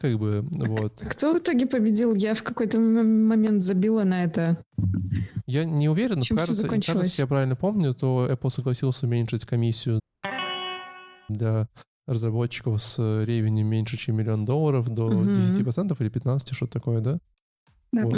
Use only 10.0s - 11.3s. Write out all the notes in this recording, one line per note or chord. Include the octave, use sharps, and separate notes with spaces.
G3
C4
F#4